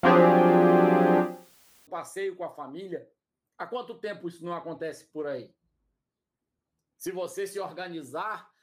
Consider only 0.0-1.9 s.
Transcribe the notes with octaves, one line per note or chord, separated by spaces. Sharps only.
F3 F#3 C4 D4 G4 G#4